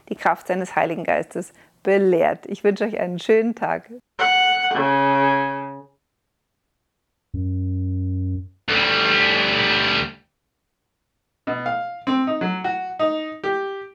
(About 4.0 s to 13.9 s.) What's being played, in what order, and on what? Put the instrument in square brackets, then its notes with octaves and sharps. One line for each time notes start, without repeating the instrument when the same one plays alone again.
[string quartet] F#5
C#3
[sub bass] F#2
[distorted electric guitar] D2 G3
[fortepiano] B2
F5
C4
D#4
F#3
F#4
D#4
G4